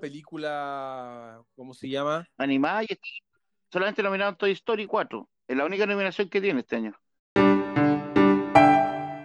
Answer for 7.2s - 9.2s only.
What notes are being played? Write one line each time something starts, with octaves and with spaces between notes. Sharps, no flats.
G3 D4
D3
G3 D4
D3 E5 G5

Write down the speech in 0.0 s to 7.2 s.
películas, ¿cómo se llama? Animada y solamente nominado en Toy Story 4. Es la única nominación que tiene este año.